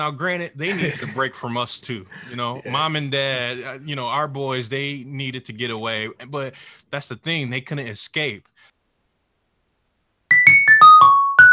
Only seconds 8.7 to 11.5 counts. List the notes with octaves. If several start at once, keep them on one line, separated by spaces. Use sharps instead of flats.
B6
C#7
A6
D#6
C#6
F#6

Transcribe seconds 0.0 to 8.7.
Now, granted, they needed to break from us too. You know, yeah. mom and dad, uh, you know, our boys, they needed to get away. But that's the thing, they couldn't escape.